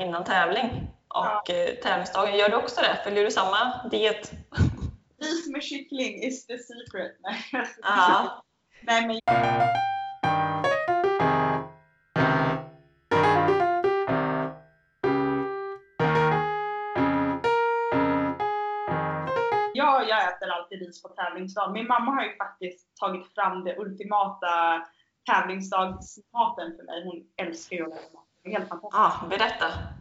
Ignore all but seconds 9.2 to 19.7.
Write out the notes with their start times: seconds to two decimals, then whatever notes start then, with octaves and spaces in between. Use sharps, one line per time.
9.28 C2 A#2 F5
9.44 G5
9.60 F5
9.75 G5
10.23 G2 D#3 G5
10.64 C#5
10.71 D#5
10.88 F4
11.04 G4
11.19 F2 C3 D#3 G#4
12.16 C#2 C3 D#3
13.11 G2 D#3 A#4
13.23 G#4
13.35 F4
13.48 G4
13.60 F4
13.84 G4
14.07 C2 C3 D#3
15.03 C#2 C#3 G4
16.00 D#2 D#3 A#4
16.15 A#4
16.31 G#4
16.96 F2 C#3
17.44 A#4
17.92 F2 C#3
18.40 G#4
18.87 F2 D#3
19.27 C5
19.36 A#4
19.52 G#4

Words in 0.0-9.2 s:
innan tävling. Och ja. Eh, tävlingsdagen, gör du också det? Följer du samma diet? Ris med kyckling is the secret. Nej, ah. Nej men